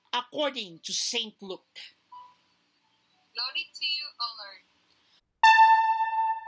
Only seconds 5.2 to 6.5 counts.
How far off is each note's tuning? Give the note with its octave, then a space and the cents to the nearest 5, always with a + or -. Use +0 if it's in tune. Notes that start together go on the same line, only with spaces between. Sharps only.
A5 +20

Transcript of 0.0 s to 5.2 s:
according to Saint Luke. glory to you, O Lord.